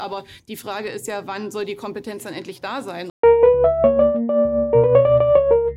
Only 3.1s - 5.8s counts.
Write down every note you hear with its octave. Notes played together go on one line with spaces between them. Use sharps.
C#2 A#4
B4
C#2
E5
A#3 C#5
D5
A#3
D5
C#2
B2 A#4
B4
C#5
C#2 D5
D5
C#2 C#5
A#4